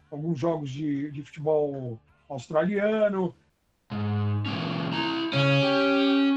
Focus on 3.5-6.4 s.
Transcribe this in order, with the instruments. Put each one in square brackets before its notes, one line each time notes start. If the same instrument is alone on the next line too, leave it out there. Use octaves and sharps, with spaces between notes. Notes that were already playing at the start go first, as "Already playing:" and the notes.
[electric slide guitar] G#2
E3 A#3 C#4
E4 A#5
[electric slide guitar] C#3 [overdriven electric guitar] C#4
[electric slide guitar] G4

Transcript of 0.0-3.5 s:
alguns jogos de, de futebol australiano.